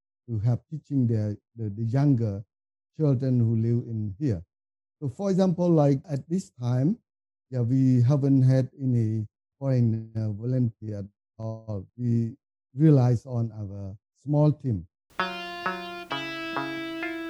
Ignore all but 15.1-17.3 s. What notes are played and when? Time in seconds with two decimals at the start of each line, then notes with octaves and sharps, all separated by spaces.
15.20 F#3 F4
15.66 F#3
16.11 C#3 E4
16.57 C#3
17.03 F4